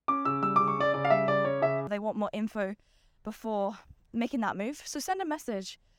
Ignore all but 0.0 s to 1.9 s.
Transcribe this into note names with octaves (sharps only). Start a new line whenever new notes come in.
C#4 D6
C#3 E6
G3 E6
C#3 D6
C#6
C#4 D5
C#3 D5
F5
G3 E5
C#3 D5
C#4 C#5
C#3 E5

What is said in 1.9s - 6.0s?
they want more info before making that move. So send a message